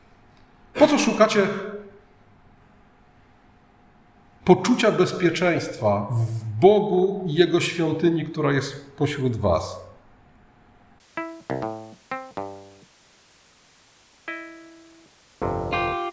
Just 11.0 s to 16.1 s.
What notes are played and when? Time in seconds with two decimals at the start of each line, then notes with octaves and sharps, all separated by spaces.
11.17 E4
11.50 C2
11.62 A2
12.11 C4
12.37 G2
14.28 E4 D#5
15.42 G1 F2 C3
15.73 F4 G4